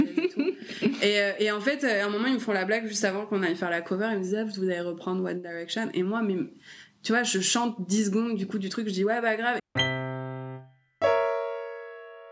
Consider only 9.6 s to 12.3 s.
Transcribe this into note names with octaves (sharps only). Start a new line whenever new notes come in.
C3 B6 G7
A#4 C#5 E5